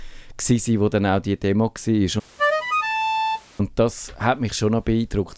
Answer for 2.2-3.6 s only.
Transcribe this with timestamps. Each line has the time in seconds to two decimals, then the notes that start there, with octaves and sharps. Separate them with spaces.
2.40 D5
2.51 D#5
2.61 B5
2.71 D#6
2.82 A5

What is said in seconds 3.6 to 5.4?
Und das hat mich schon noch beeindruckt.